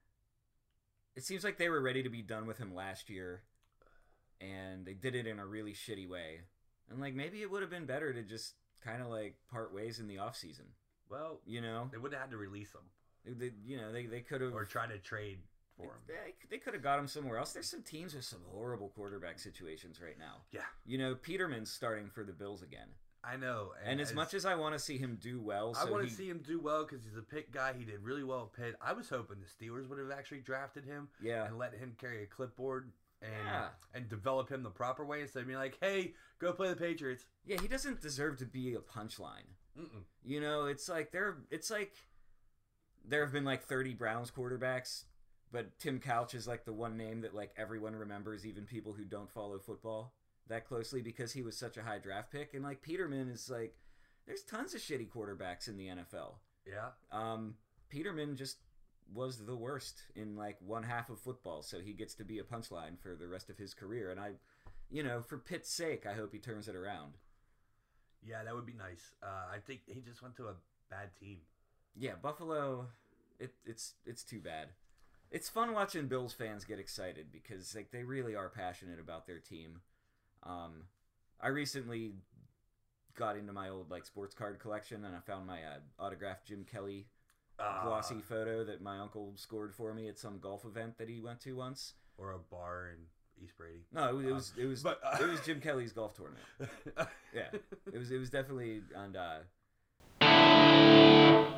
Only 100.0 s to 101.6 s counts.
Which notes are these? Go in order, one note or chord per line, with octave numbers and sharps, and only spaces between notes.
D3 E4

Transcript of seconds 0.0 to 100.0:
it seems like they were ready to be done with him last year and they did it in a really shitty way. And like maybe it would have been better to just kind of like part ways in the off season, Well, you know? they would have had to release him They, you know, they they could have or try to trade for him. they, they could have got him somewhere else. There's some teams with some horrible quarterback situations right now. Yeah, You know, Peterman's starting for the Bills again. I know. And as much as I want to see him do well, I so want to he- see him do well because he's a Pitt guy. He did really well at Pitt. I was hoping the Steelers would have actually drafted him Yeah. and let him carry a clipboard and Yeah. and develop him the proper way instead of being like, "Hey, go play the Patriots." Yeah, he doesn't deserve to be a punchline. You know, it's like there. It's like there have been like thirty Browns quarterbacks, but Tim Couch is like the one name that like everyone remembers, even people who don't follow football that closely, because he was such a high draft pick. And like Peterman is like, there's tons of shitty quarterbacks in the NFL. Yeah, Um, Peterman just was the worst in like one half of football, so he gets to be a punchline for the rest of his career. And I, you know, for Pitt's sake, I hope he turns it around. yeah, that would be nice. Uh, I think he just went to a bad team. Yeah, Buffalo, it, it's it's too bad. it's fun watching Bills fans get excited because like they really are passionate about their team. Um, I recently got into my old like sports card collection and I found my uh, autographed Jim Kelly Ah. glossy photo that my uncle scored for me at some golf event that he went to once. or a bar in East Brady. No, it, was it was but, uh, it was Jim Kelly's golf tournament. Yeah, it was it was definitely and uh,